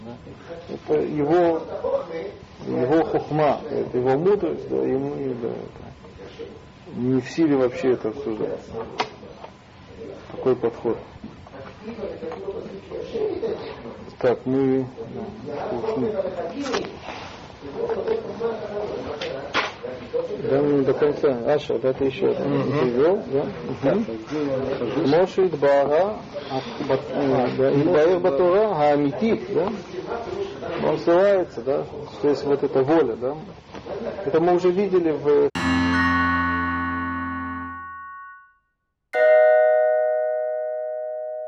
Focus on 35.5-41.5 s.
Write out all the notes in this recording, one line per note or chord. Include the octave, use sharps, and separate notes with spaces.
F2 A2 F7
C#6 F#6 A#6
B4 D#5 F#5 F#6 A#6 C7